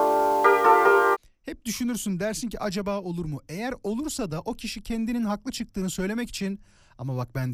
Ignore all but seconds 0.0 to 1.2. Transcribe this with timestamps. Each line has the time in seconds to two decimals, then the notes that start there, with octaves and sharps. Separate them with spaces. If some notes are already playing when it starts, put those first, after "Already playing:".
Already playing: A3 D4 F4 G4
0.44 G4 A#4
0.64 F4 A4
0.85 G4 A#4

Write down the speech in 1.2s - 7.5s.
hep düşünürsün dersin ki acaba olur mu? Eğer olursa da o kişi kendinin haklı çıktığını söylemek için ama bak ben